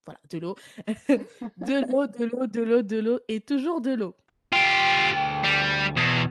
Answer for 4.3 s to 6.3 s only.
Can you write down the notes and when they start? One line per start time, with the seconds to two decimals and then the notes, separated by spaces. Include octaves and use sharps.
4.53 D2 F4 G4 G5
5.44 G3
5.97 E2 B2